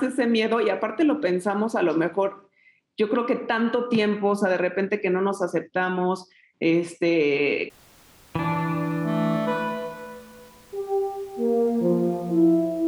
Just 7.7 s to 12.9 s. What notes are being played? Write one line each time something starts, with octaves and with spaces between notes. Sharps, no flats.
E3 D4
A3
B4
G4
A#3
F3
E4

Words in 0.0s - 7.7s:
ese miedo y aparte lo pensamos a lo mejor, yo creo que tanto tiempo, o sea, de repente que no nos aceptamos, este,